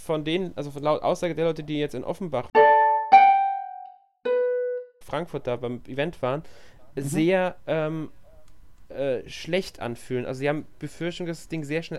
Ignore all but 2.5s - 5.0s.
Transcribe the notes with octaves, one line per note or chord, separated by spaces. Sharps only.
A4 D5
F#5 G5
B4